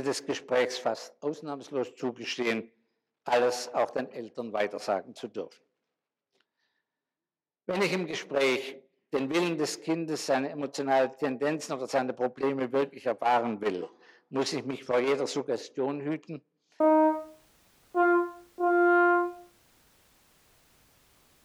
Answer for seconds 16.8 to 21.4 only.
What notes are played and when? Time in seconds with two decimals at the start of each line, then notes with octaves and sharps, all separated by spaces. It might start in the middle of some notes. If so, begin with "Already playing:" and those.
Already playing: D#4
17.96 F4
18.61 F4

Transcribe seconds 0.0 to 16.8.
des Gesprächs fast ausnahmslos zugestehen, alles auch den Eltern weitersagen zu dürfen. Wenn ich im Gespräch den Willen des Kindes, seine emotionalen Tendenzen oder seine Probleme wirklich erfahren will, muss ich mich vor jeder Suggestion hüten